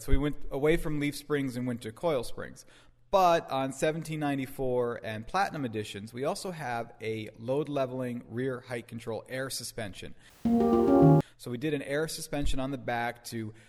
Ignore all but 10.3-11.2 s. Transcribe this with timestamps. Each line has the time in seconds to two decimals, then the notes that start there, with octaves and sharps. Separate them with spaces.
10.45 A#3
10.60 G4
10.73 F4
10.88 C#4
11.02 D#3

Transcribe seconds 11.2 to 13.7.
So we did an air suspension on the back to